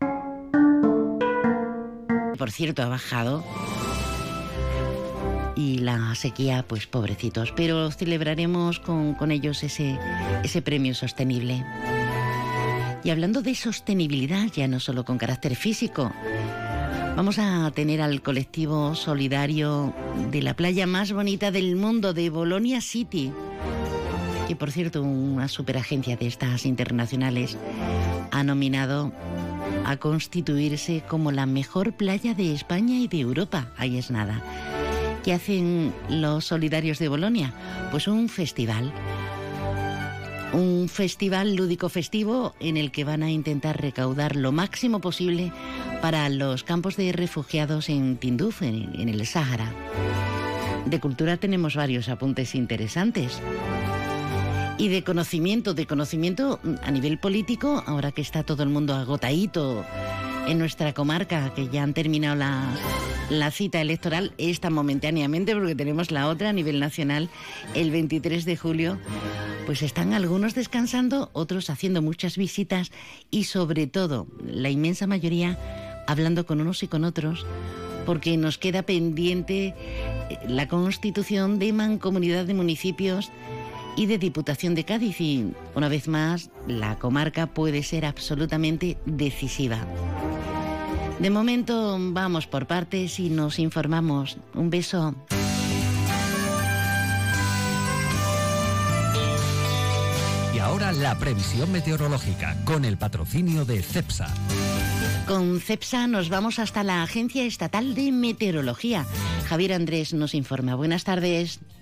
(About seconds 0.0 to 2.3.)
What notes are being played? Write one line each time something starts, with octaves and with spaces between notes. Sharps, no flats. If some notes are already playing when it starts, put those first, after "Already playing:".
C#4
D4
A3
B4
A#3
A#3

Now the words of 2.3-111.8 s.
por cierto ha bajado, y la sequía, pues pobrecitos. Pero celebraremos con, con ellos ese, ese premio sostenible. Y hablando de sostenibilidad, ya no solo con carácter físico, vamos a tener al colectivo solidario de la playa más bonita del mundo, de Bolonia City. Y por cierto, una superagencia de estas internacionales ha nominado a constituirse como la mejor playa de España y de Europa. Ahí es nada. ¿Qué hacen los solidarios de Bolonia? Pues un festival. Un festival lúdico festivo en el que van a intentar recaudar lo máximo posible para los campos de refugiados en Tinduf, en, el Sáhara. De cultura tenemos varios apuntes interesantes. Y de conocimiento, de conocimiento a nivel político, ahora que está todo el mundo agotadito en nuestra comarca, que ya han terminado las, la cita electoral, esta momentáneamente, porque tenemos la otra a nivel nacional el 23 de julio, pues están algunos descansando, otros haciendo muchas visitas y sobre todo, la inmensa mayoría, hablando con unos y con otros, porque nos queda pendiente eh, la constitución de mancomunidad de municipios y de Diputación de Cádiz y una vez más la comarca puede ser absolutamente decisiva. De momento vamos por partes y nos informamos. Un beso. Y ahora la previsión meteorológica con el patrocinio de CEPSA. Con CEPSA nos vamos hasta la Agencia Estatal de Meteorología. Javier Andrés nos informa. Buenas tardes.